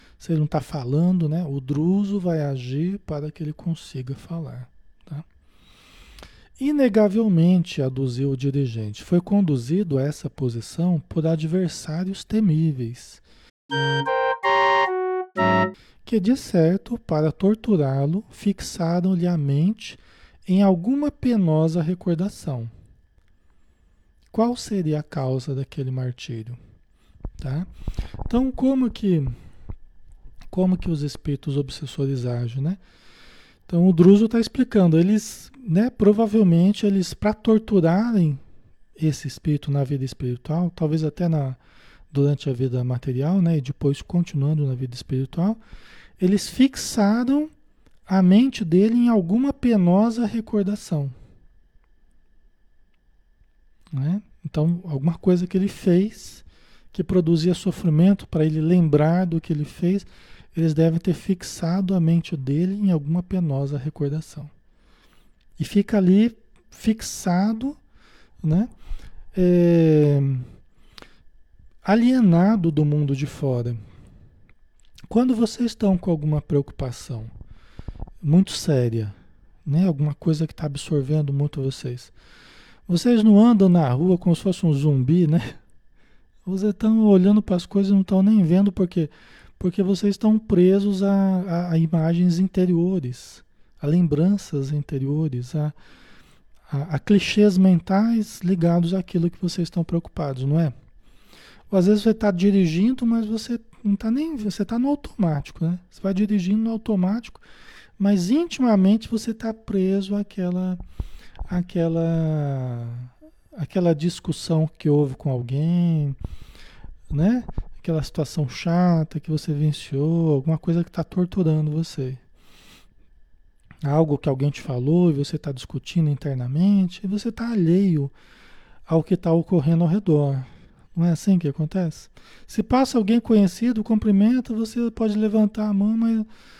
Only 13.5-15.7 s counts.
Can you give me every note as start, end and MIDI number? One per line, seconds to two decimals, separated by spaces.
13.71 14.00 49
13.71 14.00 70
13.71 14.00 91
14.06 14.31 70
14.06 14.31 72
14.06 14.31 79
14.44 14.84 67
14.44 14.84 73
14.44 14.84 82
14.44 14.84 84
14.87 15.21 66
15.38 15.63 44
15.38 15.63 54
15.38 15.63 61
15.38 15.63 76
15.38 15.63 82